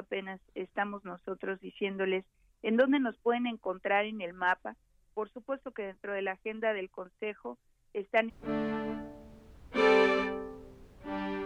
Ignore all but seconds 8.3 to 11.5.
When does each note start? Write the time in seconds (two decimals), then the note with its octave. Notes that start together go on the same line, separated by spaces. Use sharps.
8.43 D3 A3 D4
9.74 G3 C4 A4 D5
11.04 G3 D4 G4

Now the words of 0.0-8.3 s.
apenas estamos nosotros diciéndoles en dónde nos pueden encontrar en el mapa. Por supuesto que dentro de la agenda del Consejo están